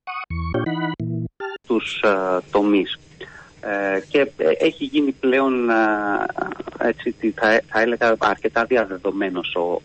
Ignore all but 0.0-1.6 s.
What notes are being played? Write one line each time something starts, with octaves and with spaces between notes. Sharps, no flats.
F#5 C#6 D#6
E2 C#6
A#2 D4 F4 G4 C#5 G5
E3 D#4 F#5 B5
A#2 E3
G4 A5 F6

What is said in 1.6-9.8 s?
τους τομείς. Ε, και ε, έχει γίνει πλέον ε, έτσι, θα, θα έλεγα αρκετά διαδεδομένος ο,